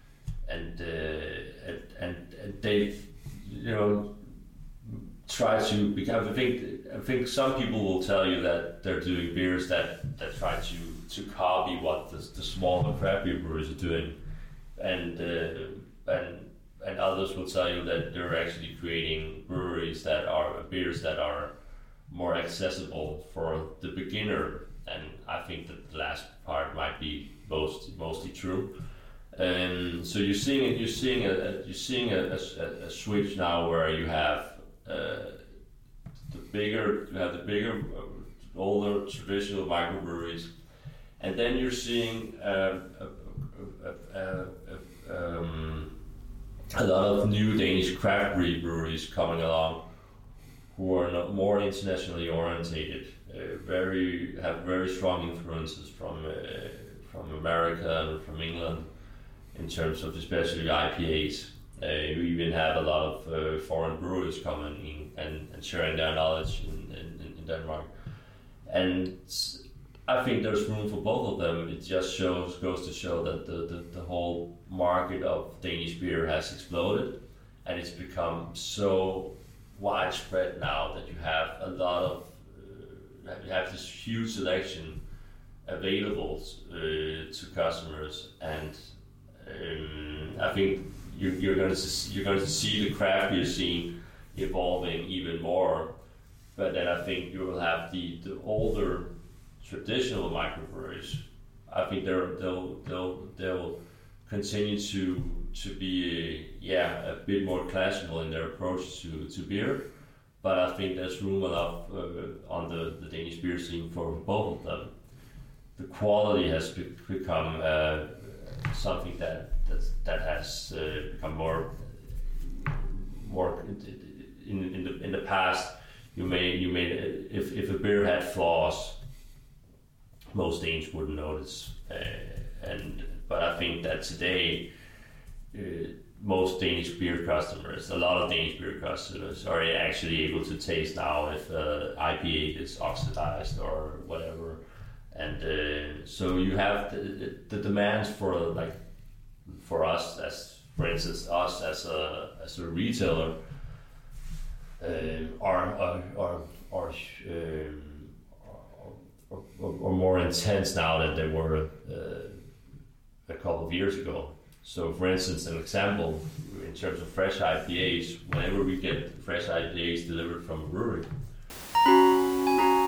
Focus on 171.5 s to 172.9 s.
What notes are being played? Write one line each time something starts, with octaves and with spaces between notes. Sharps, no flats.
A#5
C#4 F#4 B5
G#5
C#4 F#4 A#5